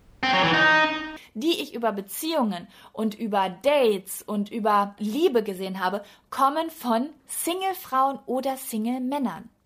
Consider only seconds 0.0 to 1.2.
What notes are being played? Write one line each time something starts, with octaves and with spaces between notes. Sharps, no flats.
C4
F#3
E3
D#4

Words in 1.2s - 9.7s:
die ich über Beziehungen und über Dates und über Liebe gesehen habe, kommen von Single-Frauen oder Single-Männern.